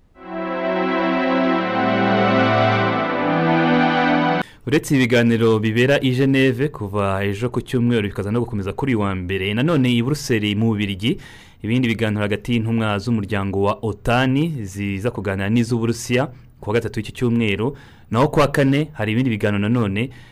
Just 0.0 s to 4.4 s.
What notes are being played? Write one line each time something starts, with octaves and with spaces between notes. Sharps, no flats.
F#3 C4 E4 E5
A2 G3 C4 F#5
E5
D6
C6
E3 B3 D4
G5
F#5
E5
F#3 B3 E4 F#5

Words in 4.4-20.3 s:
Uretse ibiganiro bibera i geneve kuva ejo ku cyumweru bikaza no gukomeza kuri wa mbere. Nanone i buruseli mu bubirigi ibindi biganiro hagati y'intumwa z'umuryango wa otani ziza kuganira n'iz'uburusiya ku wa gatatu w'iki cyumweru. Naho ku wa kane hari ibindi biganiro nanone